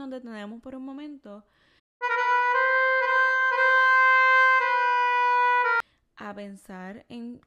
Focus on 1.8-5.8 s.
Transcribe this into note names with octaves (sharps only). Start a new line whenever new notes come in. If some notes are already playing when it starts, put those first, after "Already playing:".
B4
A#4
B4
C5
B4
C5
B4
C5
B4
A#4